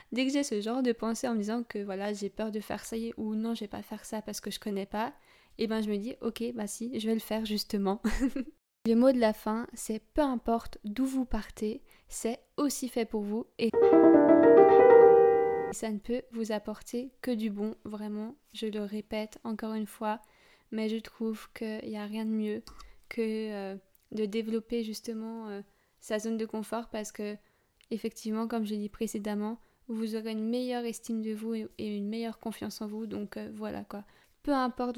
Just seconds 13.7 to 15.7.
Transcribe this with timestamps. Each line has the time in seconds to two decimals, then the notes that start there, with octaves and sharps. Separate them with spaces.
13.73 A#4
13.82 G4
13.92 E4
14.03 E4
14.14 D4
14.28 E4
14.43 A#4
14.57 G4
14.69 A#4
14.79 B4
14.90 A#4
15.01 G4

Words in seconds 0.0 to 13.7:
dès que j'ai ce genre de pensée en me disant que voilà, j'ai peur de faire ça ou non, je vais pas faire ça parce que je connais pas, et eh ben je me dis ok, bah si, je vais le faire justement. le mot de la fin, c'est peu importe d'où vous partez, c'est aussi fait pour vous et